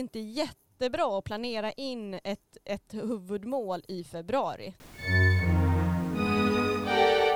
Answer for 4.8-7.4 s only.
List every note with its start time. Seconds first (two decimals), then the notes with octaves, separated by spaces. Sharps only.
4.98 F#2 A6 C#7
5.40 F2 D#3
6.14 G2 G#3 B3 D#6
6.86 G4 A4 A#4 D5 F#5 G5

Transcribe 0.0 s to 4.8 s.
inte jättebra att planera in ett, ett huvudmål i februari,